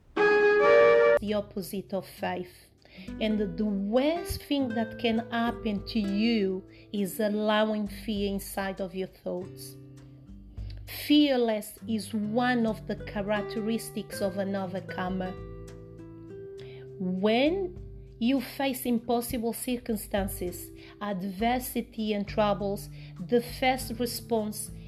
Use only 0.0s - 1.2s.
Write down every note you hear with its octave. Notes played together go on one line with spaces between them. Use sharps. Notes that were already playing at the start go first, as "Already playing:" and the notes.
G#4
A#4 D5